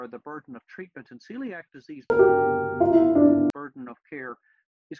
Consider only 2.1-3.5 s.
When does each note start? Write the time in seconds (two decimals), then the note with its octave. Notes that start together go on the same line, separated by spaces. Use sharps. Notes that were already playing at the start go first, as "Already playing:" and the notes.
Already playing: A#4
2.19 G4
2.80 F4
2.92 E4
3.15 D4
3.27 D4